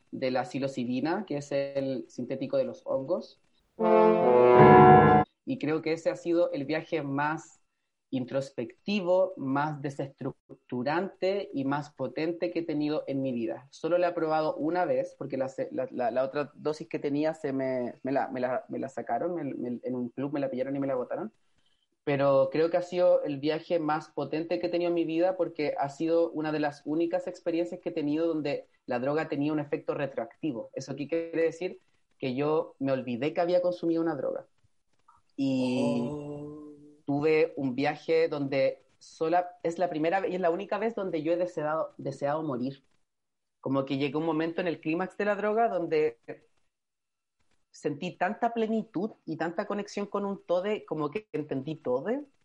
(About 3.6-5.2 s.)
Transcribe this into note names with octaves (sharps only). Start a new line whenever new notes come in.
F3 A3
B2
G#1 D2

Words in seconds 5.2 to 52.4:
y creo que ese ha sido el viaje más introspectivo, más desestructurante y más potente que he tenido en mi vida. Solo lo he probado una vez, porque la, se- la- la- la otra dosis que tenía se me, me, la, me la- me la sacaron, me- me- en un club me la pillaron y me la botaron pero creo que ha sido el viaje más potente que he tenido en mi vida porque ha sido una de las únicas experiencias que he tenido donde la droga tenía un efecto retroactivo. ¿Eso qué quiere decir? Que yo me olvidé que había consumido una droga. Y Oh. tuve un viaje donde sola, es la primera y es la única vez donde yo he deseado, deseado morir. Como que llegó un momento en el clímax de la droga donde sentí tanta plenitud y tanta conexión con un todo, como que entendí todo,